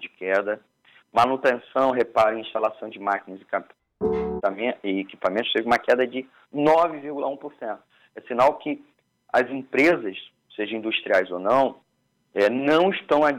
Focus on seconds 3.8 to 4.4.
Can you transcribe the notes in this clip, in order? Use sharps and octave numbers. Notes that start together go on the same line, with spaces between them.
D2 D3 F#3 A3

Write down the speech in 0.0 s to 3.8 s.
de queda. Manutenção, reparo e instalação de máquinas